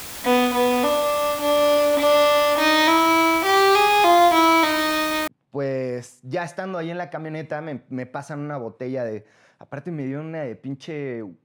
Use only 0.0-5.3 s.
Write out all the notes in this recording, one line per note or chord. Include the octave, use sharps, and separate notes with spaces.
B3
B3
D4
D4
D4
D#4
E4
G4
G#4
F4
E4
D#4